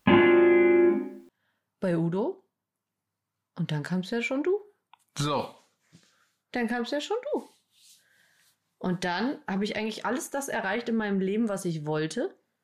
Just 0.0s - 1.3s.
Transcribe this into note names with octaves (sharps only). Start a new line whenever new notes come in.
G#3 C4 D4 F4 F#4